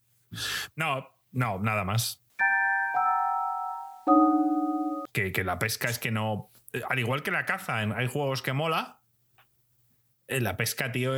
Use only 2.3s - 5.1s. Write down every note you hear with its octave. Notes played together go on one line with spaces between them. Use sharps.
G5 A#5 G6 A6 D7
F#5 G5 A#5 E6
D4 D#4 C#5 F#5 D#6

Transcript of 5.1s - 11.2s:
Que, que la pesca es que no. Al igual que la caza, en- hay juegos que mola. eh, La pesca, tío.